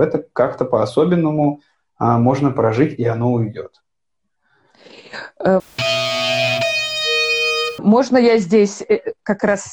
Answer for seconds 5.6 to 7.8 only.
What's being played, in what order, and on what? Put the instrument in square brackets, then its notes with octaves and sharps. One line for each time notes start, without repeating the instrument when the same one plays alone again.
[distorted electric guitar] B2 D#5 [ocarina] E5
[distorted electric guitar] D#5
[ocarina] A#4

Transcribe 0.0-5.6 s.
это как-то по-особенному– а можно прожить, и оно уйдет. Э,